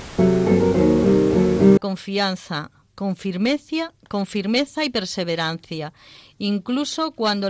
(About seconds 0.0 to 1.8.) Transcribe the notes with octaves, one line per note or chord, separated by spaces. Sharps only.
C3 F#3 A3 C4
G2 F#3 C4 A4
A#4
D#2 D#3 F#3 C5
C3 D#3 G3
D#2 D3 F#3
C3 D#3 G3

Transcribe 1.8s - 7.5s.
confianza, con firmeza, con firmeza y perseverancia, incluso cuando